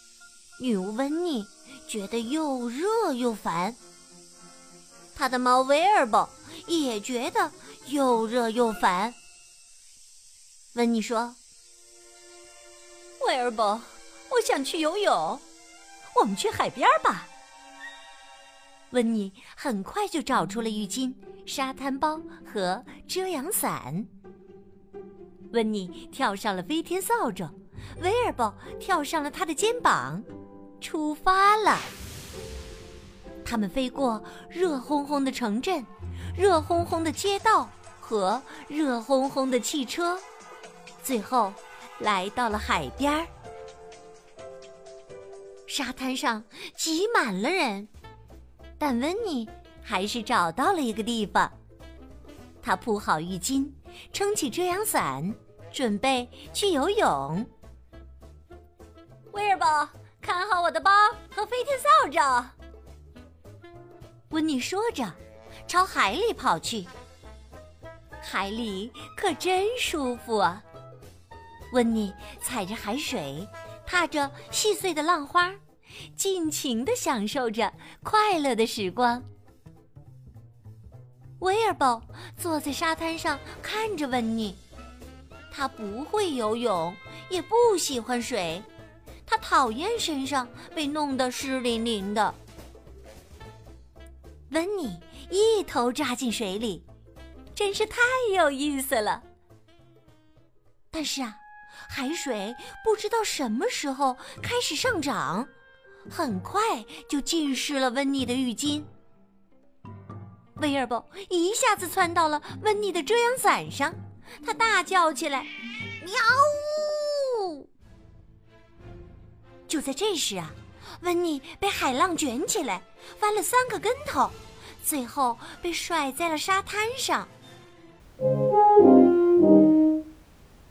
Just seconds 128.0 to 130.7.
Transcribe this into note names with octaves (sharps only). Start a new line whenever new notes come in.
C#3 G#3 C#4 C5
G#4
G2 G3 C4 D#4 F4
G2 D#3 G3 C#4 D#4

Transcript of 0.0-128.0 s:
女巫温妮。觉得又热又烦，他的猫威尔伯也觉得又热又烦。温妮说：“威尔伯，我想去游泳，我们去海边吧。”温妮很快就找出了浴巾、沙滩包和遮阳伞。温妮跳上了飞天扫帚，威尔伯跳上了他的肩膀。出发了，他们飞过热烘烘的城镇、热烘烘的街道和热烘烘的汽车，最后来到了海边儿。沙滩上挤满了人，但温妮还是找到了一个地方。他铺好浴巾，撑起遮阳伞，准备去游泳。威尔伯。看好我的包和飞天扫帚，温妮说着，朝海里跑去。海里可真舒服啊！温妮踩着海水，踏着细碎的浪花，尽情的享受着快乐的时光。威尔伯坐在沙滩上看着温妮，他不会游泳，也不喜欢水。他讨厌身上被弄得湿淋淋的。温妮一头扎进水里，真是太有意思了。但是啊，海水不知道什么时候开始上涨，很快就浸湿了温妮的浴巾。威尔伯一下子窜到了温妮的遮阳伞上，他大叫起来：“喵呜！”就在这时啊，温妮被海浪卷起来，翻了三个跟头，最后被甩在了沙滩上。